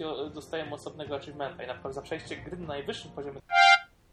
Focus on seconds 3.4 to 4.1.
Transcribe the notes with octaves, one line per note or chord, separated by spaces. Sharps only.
F5 G5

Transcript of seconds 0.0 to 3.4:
o- dostajemy osobnego achievementa. I na przykład za przejście gry na najwyższym poziomie